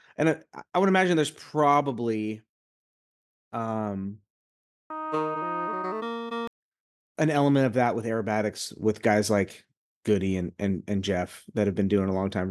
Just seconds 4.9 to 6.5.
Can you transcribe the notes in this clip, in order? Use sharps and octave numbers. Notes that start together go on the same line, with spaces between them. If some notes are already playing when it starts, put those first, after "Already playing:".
Already playing: D#4
D#3
D#3
F3
A3
F#3
F#3
A3
A#3
A#3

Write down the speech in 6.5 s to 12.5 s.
an element of that with aerobatics with guys like Goody and and and Jeff that have been doing a long time.